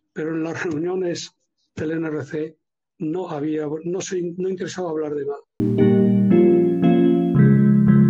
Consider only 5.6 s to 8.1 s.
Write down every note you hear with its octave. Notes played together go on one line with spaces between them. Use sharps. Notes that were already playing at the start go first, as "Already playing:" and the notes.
Already playing: A#2 G3 A#3 D#4 G4
A#2 G3 A#3 D#4 G4
F3 A#3 C#4 F4
F3 A#3 C#4 F4
C#3 F3 G#3
C#3 F3 G#3